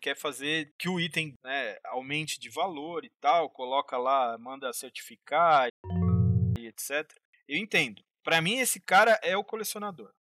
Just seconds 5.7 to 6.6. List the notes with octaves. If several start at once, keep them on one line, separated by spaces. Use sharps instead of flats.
F#2
F3
F#2
A2
B2